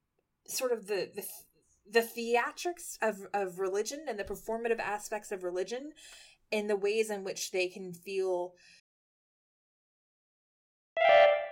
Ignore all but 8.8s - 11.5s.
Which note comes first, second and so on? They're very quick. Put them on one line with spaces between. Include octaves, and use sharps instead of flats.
E5 F5 G5 D5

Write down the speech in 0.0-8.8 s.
sort of the the the theatrics of, of religion and the performative aspects of religion in the ways in which they can feel